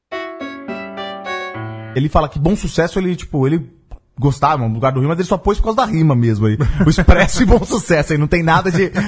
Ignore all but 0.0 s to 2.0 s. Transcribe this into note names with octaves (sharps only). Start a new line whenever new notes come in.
E4 F#4
C#4 C#5
G3 E5
G4 D5
F#4 C#5
A2